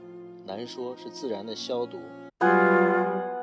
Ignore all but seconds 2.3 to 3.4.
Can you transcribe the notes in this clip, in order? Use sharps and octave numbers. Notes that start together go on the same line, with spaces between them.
F#3 G3 B3 F4 F#5 G#5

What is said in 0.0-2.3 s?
难说是自然的消毒，